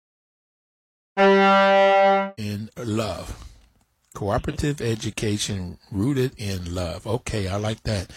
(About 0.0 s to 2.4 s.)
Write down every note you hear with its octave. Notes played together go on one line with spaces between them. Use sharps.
G3